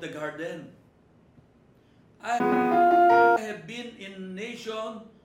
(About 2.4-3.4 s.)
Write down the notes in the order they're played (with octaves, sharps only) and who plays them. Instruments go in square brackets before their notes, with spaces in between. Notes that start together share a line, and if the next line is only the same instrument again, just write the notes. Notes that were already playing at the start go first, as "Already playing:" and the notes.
Already playing: [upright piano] F3 G#3 B3
B3
F4
F4
A#4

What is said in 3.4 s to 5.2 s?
have been in nation